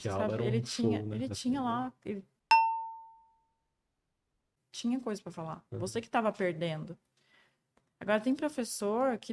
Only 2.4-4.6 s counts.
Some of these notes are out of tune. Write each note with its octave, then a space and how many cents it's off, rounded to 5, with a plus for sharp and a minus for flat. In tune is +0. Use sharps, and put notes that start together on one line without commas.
A5 +45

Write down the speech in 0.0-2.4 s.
Que sabe? Um ele show, tinha, né? ele tinha lá, ele